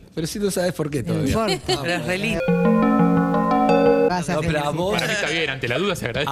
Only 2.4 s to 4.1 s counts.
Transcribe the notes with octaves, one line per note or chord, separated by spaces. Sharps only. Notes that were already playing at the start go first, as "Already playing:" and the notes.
Already playing: C5
F3
A3
C#4
F3
F3
A3
C#4
F3 C#5
F3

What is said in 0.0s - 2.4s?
Pero si no sabes por qué No todavía. importa. Pero es re Me lindo.